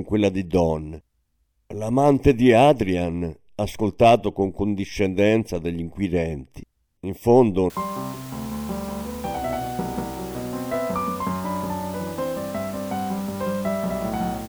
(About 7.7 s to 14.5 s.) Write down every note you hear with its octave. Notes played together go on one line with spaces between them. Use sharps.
G3 C6
C3
C3
D2
D2
G3
D2
B3
C2 G5
F#5
B2 E5
F#5
B2
C2
C2
F#3
B2
C4
B3 E5
F#2
D6
F#2
C6
F#2
D4 B5
F#2
A5
D4
B4
E3
C4 C5
G2 D5
G2 E5
C4 D5
G2 F#5
G3
G2
C5
G3
G3 E5
B1
E5
A2
F#5
B1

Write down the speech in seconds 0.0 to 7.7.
quella di Don. L'amante di Adrian, ascoltato con condiscendenza dagli inquirenti, in fondo